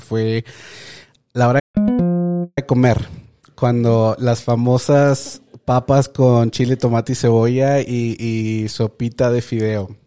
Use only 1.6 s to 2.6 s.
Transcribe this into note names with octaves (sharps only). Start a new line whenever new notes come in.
G#3
B3
F3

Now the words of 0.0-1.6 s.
fue la hora